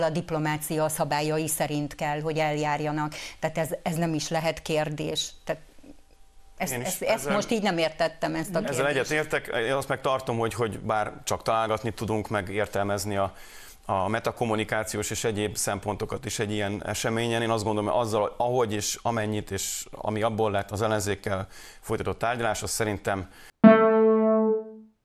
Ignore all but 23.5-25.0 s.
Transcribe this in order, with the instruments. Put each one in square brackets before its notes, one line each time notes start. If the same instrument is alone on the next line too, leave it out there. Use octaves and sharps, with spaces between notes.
[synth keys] A3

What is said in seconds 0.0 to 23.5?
a diplomácia szabályai szerint kell, hogy eljárjanak. Tehát ez, ez nem is lehet kérdés. Tehát ezt, ezt, ezt ezzel, most így nem értettem ezt a Ezzel egyet értek, én azt meg tartom, hogy, hogy bár csak találgatni tudunk, meg értelmezni a a metakommunikációs és egyéb szempontokat is egy ilyen eseményen. Én azt gondolom, hogy azzal, ahogy és amennyit, és ami abból lett az ellenzékkel folytatott tárgyalás, az szerintem,